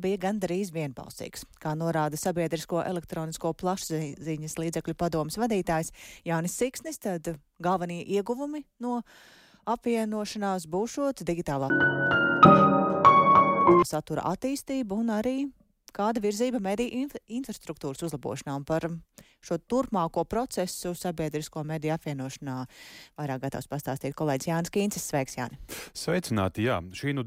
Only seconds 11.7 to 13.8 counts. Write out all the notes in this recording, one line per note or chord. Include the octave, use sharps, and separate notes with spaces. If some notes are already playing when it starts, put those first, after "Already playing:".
Already playing: F#2 C#3 F3 D#4 F#6
F#6
F6
F#2 D#3 G3 D#6
C#6
C#6
F3 C6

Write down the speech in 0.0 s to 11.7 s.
bija gandrīz vienbalsīgs. Kā norāda sabiedrisko elektronisko plašsaziņas līdzekļu padomas vadītājs Jānis Siksnis, tad galvenie ieguvumi no apvienošanās būšot digitālā